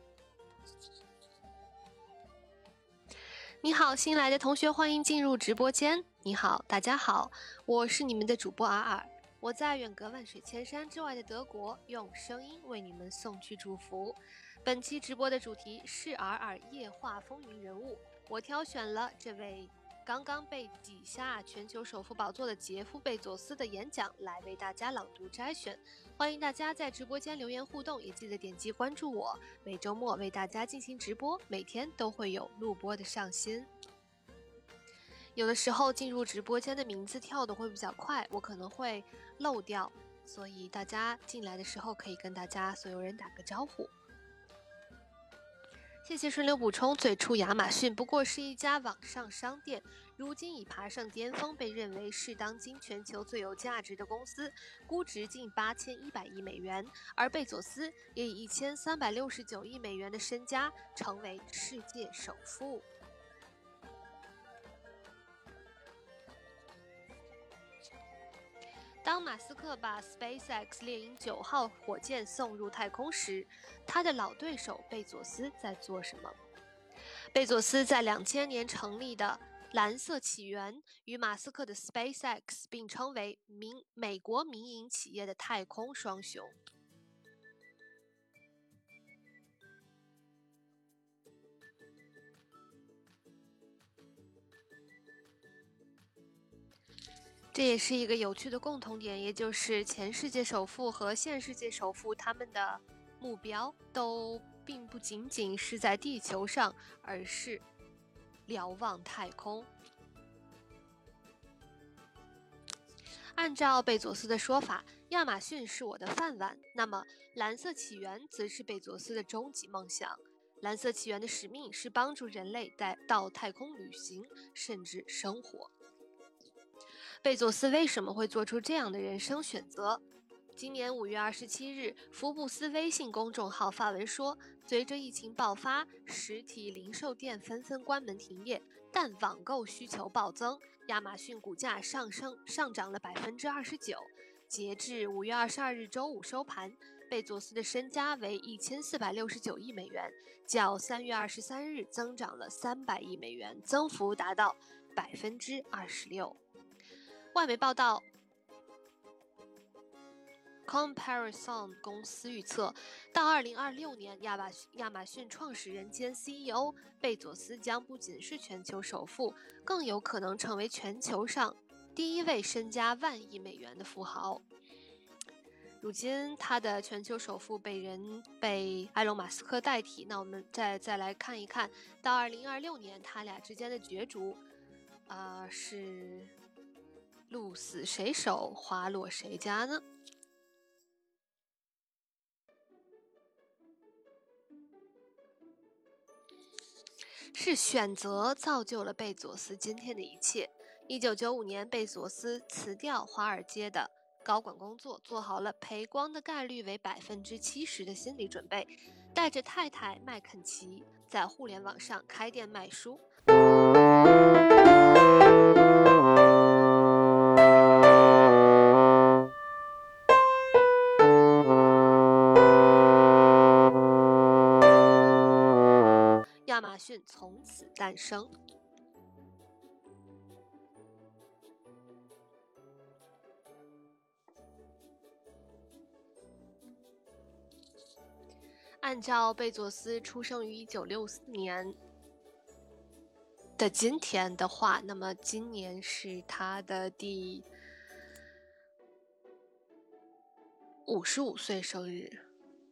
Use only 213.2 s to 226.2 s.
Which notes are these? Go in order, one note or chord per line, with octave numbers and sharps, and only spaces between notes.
C3 A4
D3 A4
E3 F4
E4
A4
G4
D3 F4
E3 C5
G4
E3 A4
E3 F4
C5
C3
D5
E5
D5
B2
C3
C5
B4
D3 A4
C3
B4
C3
D5
B2
A2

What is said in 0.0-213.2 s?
你好，新来的同学，欢迎进入直播间。你好，大家好，我是你们的主播尔尔。我在远隔万水千山之外的德国，用声音为你们送去祝福。本期直播的主题是尔尔夜话风云人物，我挑选了这位刚刚被挤下全球首富宝座的杰夫贝佐斯的演讲来为大家朗读摘选。欢迎大家在直播间留言互动，也记得点击关注我。每周末为大家进行直播，每天都会有录播的上新。有的时候进入直播间的名字跳的会比较快，我可能会漏掉，所以大家进来的时候可以跟大家所有人打个招呼。谢谢顺流补充，最初亚马逊不过是一家网上商店，如今已爬上巅峰，被认为是当今全球最有价值的公司，估值近八千一百亿美元，而贝佐斯也以一千三百六十九亿美元的身家成为世界首富。当马斯克把 SpaceX 猎鹰九号火箭送入太空时，他的老对手贝佐斯在做什么？贝佐斯在两千年成立的 蓝色起源与马斯克的 SpaceX 并称为民美国民营企业的太空双雄。这也是一个有趣的共同点，也就是前世界首富和现世界首富他们的目标都并不仅仅是在地球上，而是瞭望太空。按照贝佐斯的说法，亚马逊是我的饭碗，那么蓝色起源则是贝佐斯的终极梦想。蓝色起源的使命是帮助人类在到太空旅行，甚至生活。贝佐斯为什么会做出这样的人生选择？今年五月二十七日，福布斯微信公众号发文说，随着疫情爆发，实体零售店纷纷关门停业，但网购需求暴增，亚马逊股价上升上涨了百分之二十九。截至五月二十二日周五收盘，贝佐斯的身家为一千四百六十九亿美元，较三月二十三日增长了三百亿美元，增幅达到百分之二十六。外媒报道，Comparison 公司预测，到2026年，亚马逊亚马逊创始人兼 CEO 贝佐斯将不仅是全球首富，更有可能成为全球上第一位身家万亿美元的富豪。如今，他的全球首富被人被埃隆·马斯克代替。那我们再再来看一看 到2026年他俩之间的角逐，啊是。鹿死谁手，花落谁家呢？是选择造就了贝佐斯今天的一切。一九九五年，贝佐斯辞掉华尔街的高管工作，做好了赔光的概率为百分之七十的心理准备，带着太太麦肯齐在互联网上开店卖书，